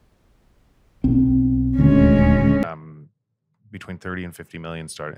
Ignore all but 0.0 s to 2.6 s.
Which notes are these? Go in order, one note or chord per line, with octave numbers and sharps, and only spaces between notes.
B1 C4
D#1 D2 D3 G#3 C#4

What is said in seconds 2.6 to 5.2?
Um, between 30 and 50 million starting.